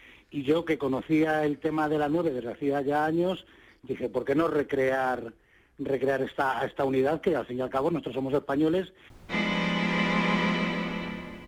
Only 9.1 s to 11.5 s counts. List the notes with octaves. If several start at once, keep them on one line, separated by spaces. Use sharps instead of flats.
F3 G3 G#3 B3 D4 E4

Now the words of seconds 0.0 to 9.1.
y yo que conocía el tema de la nueve desde hacía ya años, dije, ¿por qué no recrear recrear esta, esta unidad que al fin y al cabo nosotros somos españoles